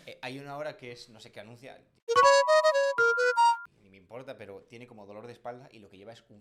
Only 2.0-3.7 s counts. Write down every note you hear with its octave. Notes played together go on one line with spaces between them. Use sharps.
A#4
B4 C#6
C#5 B5
D#5
D#5
C#5
A#4 F6
B4
A#5